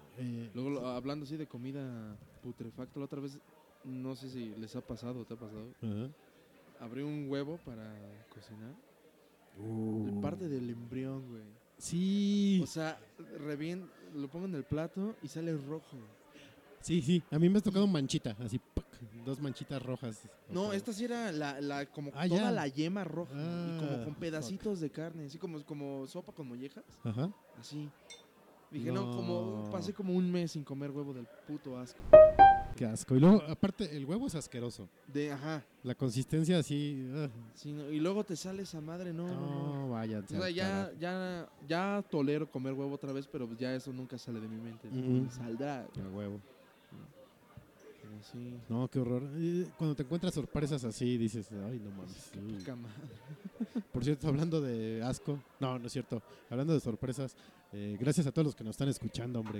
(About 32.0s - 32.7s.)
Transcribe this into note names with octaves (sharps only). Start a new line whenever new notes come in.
D#5
G5